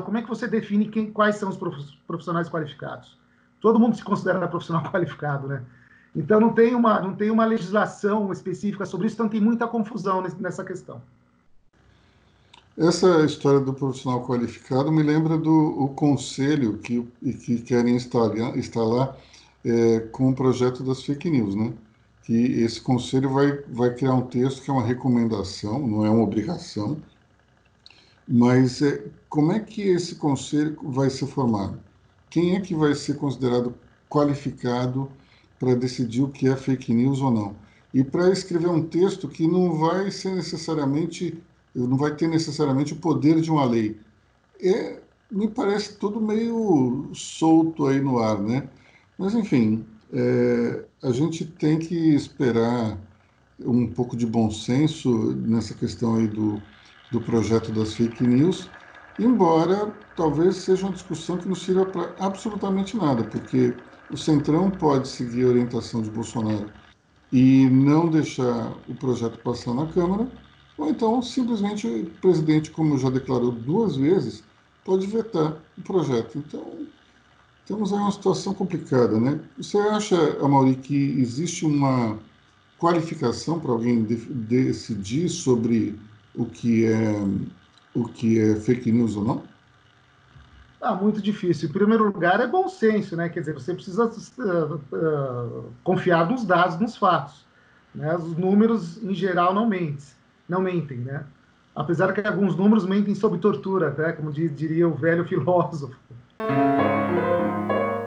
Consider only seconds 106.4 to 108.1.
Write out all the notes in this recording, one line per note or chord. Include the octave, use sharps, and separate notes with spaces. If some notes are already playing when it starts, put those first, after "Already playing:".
Already playing: A3
C#3
G#2 C#5
F3
B4
C5
G#2
A#3 C#5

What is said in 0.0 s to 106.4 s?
Como é que você define quem, quais são os profissionais qualificados? Todo mundo se considera profissional qualificado, né? Então não tem uma, não tem uma legislação específica sobre isso, então tem muita confusão nessa questão. Essa história do profissional qualificado me lembra do o conselho que, que querem instalar, instalar é, com o projeto das fake news, né? que esse conselho vai, vai criar um texto que é uma recomendação, não é uma obrigação, mas é, como é que esse conselho vai ser formado? Quem é que vai ser considerado qualificado para decidir o que é fake news ou não? E para escrever um texto que não vai ser necessariamente, não vai ter necessariamente o poder de uma lei. É, me parece tudo meio solto aí no ar, né? Mas, enfim, é, a gente tem que esperar um pouco de bom senso nessa questão aí do, do projeto das fake news, embora talvez seja uma discussão que não sirva para absolutamente nada, porque o Centrão pode seguir a orientação de Bolsonaro e não deixar o projeto passar na Câmara, ou então simplesmente o presidente, como já declarou duas vezes, pode vetar o projeto. Então, temos aí uma situação complicada, né? Você acha, Amaury, que existe uma qualificação para alguém de decidir sobre o que é o que é fake news ou não? Ah, muito difícil. Em primeiro lugar, é bom senso, né? Quer dizer, você precisa uh, uh, confiar nos dados, nos fatos. Né? Os números, em geral, não mentem, não mentem, né? Apesar que alguns números mentem sob tortura, até, como diria o velho filósofo.